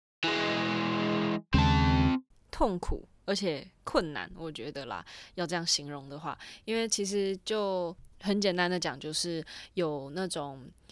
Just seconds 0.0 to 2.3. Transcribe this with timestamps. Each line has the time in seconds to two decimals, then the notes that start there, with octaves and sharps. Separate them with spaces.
0.24 E3 G#3
1.54 D#2 C#3 G#3 C4 A5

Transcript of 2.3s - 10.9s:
痛苦而且困难，我觉得啦，要这样形容的话，因为其实就。很简单的讲，就是有那种